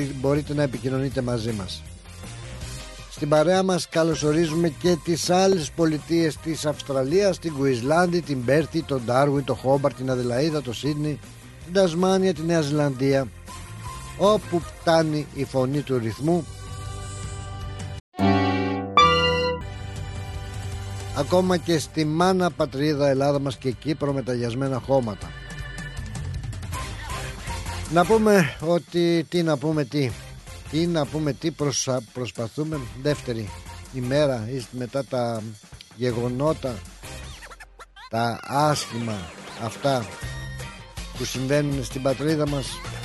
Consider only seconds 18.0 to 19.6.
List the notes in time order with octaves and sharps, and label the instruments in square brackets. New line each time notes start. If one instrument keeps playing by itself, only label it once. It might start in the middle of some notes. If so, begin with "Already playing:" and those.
[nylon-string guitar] G2 [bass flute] C#4 [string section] F#4 G4
[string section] E2 B5 F6 [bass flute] B4 [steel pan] D6